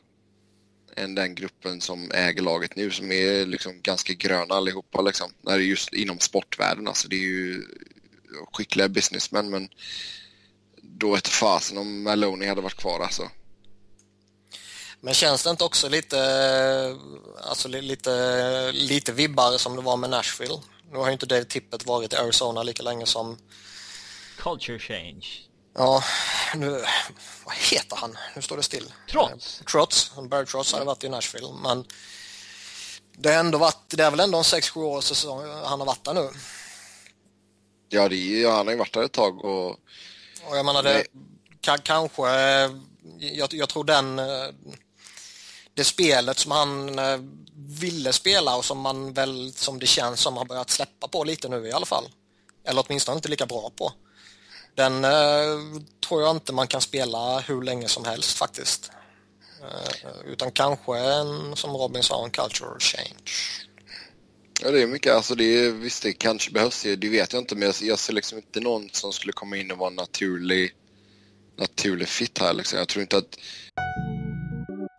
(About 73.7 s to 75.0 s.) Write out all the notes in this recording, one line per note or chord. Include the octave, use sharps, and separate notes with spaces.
F1 F#5
B1 D3 F3 A3
A#3
G3 D4 F#4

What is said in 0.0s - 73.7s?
än den gruppen som äger laget nu som är liksom ganska gröna allihopa liksom. När det är just inom sportvärlden alltså. Det är ju skickliga businessmän men då ett fasen om Maloney hade varit kvar alltså. Men känns det inte också lite, alltså lite, lite vibbar som det var med Nashville? Nu har ju inte det tippet varit i Arizona lika länge som... Culture change. Ja, nu... Vad heter han? Nu står det still. Trots? Trots. Barry Trots hade varit i Nashville, men... Det har ändå varit, det är väl ändå en 6-7 år säsong han har varit där nu. Ja, det är, ja, han har ju varit där ett tag och... Och jag menar det, kanske... Jag, jag tror den det spelet som han eh, ville spela och som man väl, som det känns som, har börjat släppa på lite nu i alla fall. Eller åtminstone inte lika bra på. Den eh, tror jag inte man kan spela hur länge som helst faktiskt. Eh, utan kanske en, som Robin sa, en cultural change. Ja, det är mycket. Alltså det är, visst, det kanske behövs. Det vet jag inte, men jag, jag ser liksom inte någon som skulle komma in och vara naturlig, naturlig fit här. Liksom. Jag tror inte att